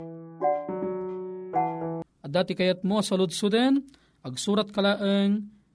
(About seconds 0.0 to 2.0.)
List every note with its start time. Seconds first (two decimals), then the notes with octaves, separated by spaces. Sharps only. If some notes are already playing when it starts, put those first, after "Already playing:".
Already playing: E3
0.40 D4 F#4 D5 F#5
0.69 F#3
0.82 F#3
1.53 E3 F#4 B4 F#5 A5
1.81 E3